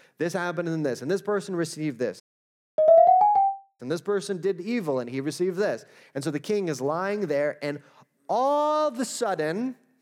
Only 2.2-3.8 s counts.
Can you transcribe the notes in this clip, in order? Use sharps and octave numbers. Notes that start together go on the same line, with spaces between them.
D#5
E5
F5
F#5
G#5
G5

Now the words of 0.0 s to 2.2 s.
This happened, and then this. And this person received this.